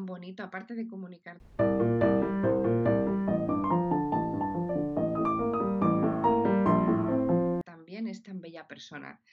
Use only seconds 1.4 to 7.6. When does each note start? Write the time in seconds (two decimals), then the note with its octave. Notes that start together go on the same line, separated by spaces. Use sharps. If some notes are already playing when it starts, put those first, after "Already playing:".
1.59 C2 D5
1.80 A#2
2.01 C2 D5
2.22 G3
2.43 C2 C5
2.64 A#2
2.85 C2 D5
3.07 G3
3.28 A1 D#5
3.49 G2 D6
3.64 C6
3.70 F3 A#5
3.91 D3 A5
4.12 A1 A5
4.33 G2
4.41 A5
4.55 F3
4.69 D5
4.75 D3
4.96 A1 D#5
5.15 A2 D#6
5.25 D6
5.39 A#3
5.53 D#6
5.60 G3
5.81 A1 D6
6.03 A2
6.24 A#3 A#5
6.45 G3
6.66 A#1 C6
6.87 A2
7.08 C4
7.29 F3